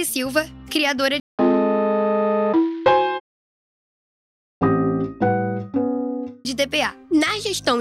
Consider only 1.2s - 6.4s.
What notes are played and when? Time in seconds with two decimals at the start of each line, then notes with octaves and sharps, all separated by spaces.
1.39 G#3 C4 F4 A4 D#5
2.54 E4
2.86 F#4 C5 G#5
4.61 A1 C4 G4 D#6 A#6
5.20 A2 G3 B4 F#5
5.74 B3 C#4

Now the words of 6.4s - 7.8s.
de DPA. Na gestão